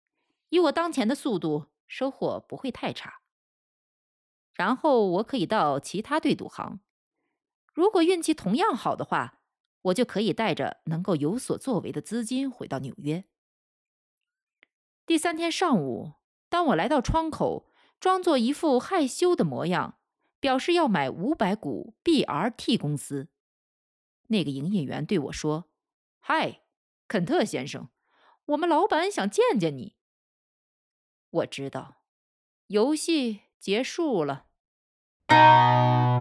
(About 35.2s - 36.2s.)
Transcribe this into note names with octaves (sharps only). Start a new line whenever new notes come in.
B2 D#4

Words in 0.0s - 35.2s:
以我当前的速度，收获不会太差。然后我可以到其他对赌行。如果运气同样好的话，我就可以带着能够有所作为的资金回到纽约。第三天上午，当我来到窗口，装作一副害羞的模样，表示要买五百股 BRT 公司，那个营业员对我说：“嗨，肯特先生，我们老板想见见你。”我知道，游戏结束了。